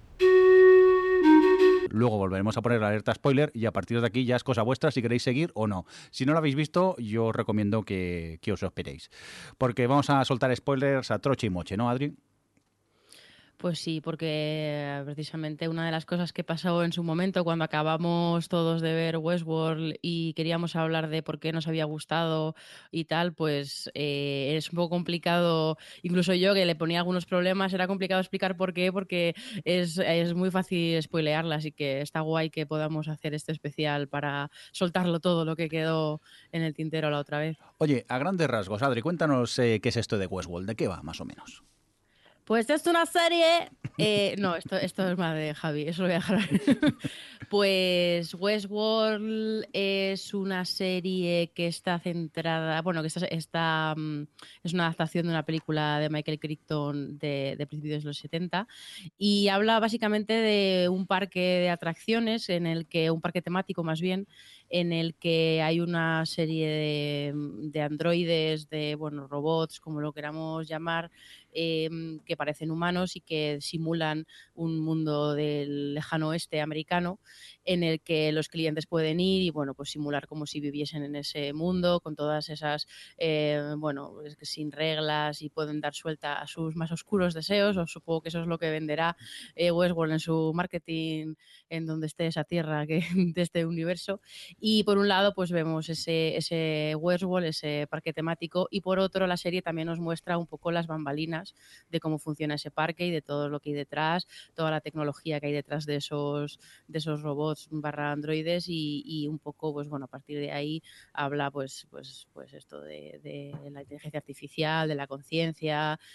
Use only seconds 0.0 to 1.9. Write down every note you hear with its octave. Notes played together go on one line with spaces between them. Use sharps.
F#4
D#4
F#4
F#4